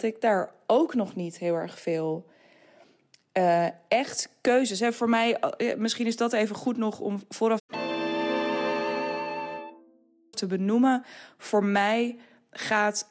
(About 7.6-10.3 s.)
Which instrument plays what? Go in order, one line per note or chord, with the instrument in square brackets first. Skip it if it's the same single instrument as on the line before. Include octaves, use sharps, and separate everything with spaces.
[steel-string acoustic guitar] E2 [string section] A#3 C4 C5 [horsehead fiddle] G#4 D5 [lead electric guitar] A5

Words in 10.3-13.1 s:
te benoemen. Voor mij gaat